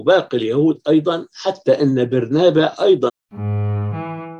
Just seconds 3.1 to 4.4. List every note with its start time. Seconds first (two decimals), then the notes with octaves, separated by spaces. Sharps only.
3.33 G#2
3.94 E3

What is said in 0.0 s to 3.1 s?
باقي اليهود أيضا حتى أن برنابا أيضا